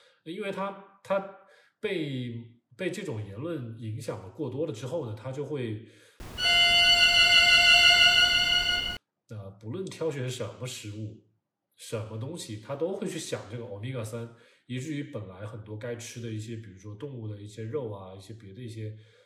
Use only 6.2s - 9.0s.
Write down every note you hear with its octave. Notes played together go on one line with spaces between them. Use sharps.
F5 F#6